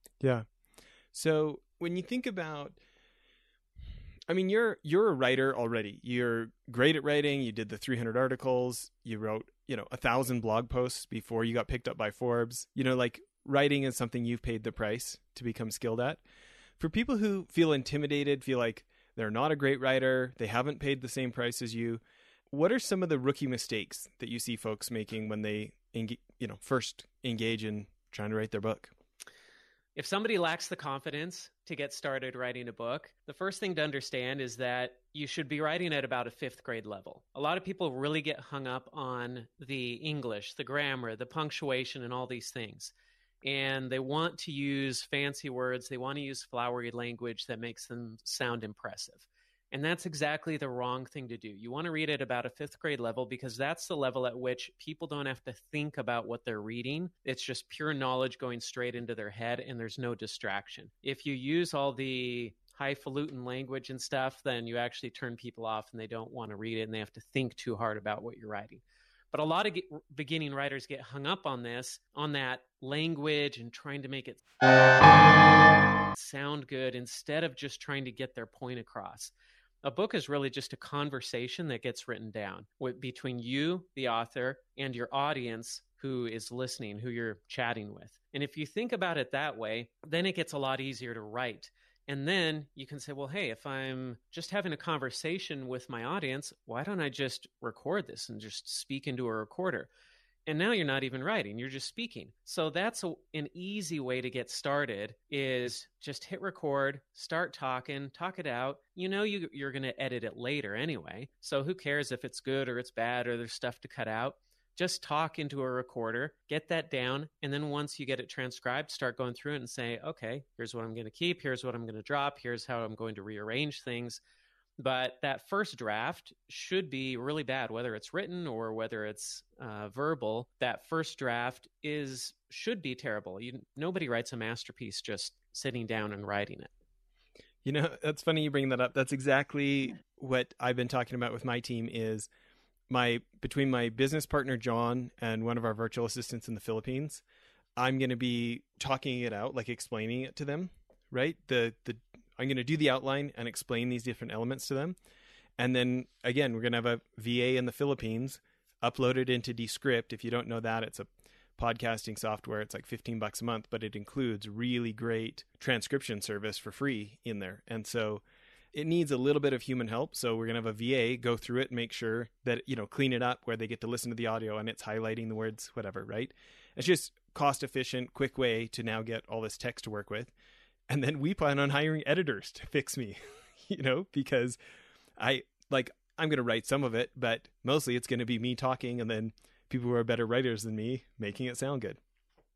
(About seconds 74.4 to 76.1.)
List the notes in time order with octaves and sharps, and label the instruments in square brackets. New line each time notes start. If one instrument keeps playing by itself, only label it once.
[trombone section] C3 [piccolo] D#5 [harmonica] F#5 G5 A5
[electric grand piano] G1 G#5 [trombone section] D#3 [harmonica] B5 C6 D6 [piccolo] A6